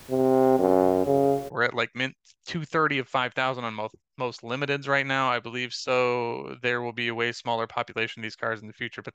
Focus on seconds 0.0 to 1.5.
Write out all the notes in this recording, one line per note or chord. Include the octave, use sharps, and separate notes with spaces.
C3
F#2
C#3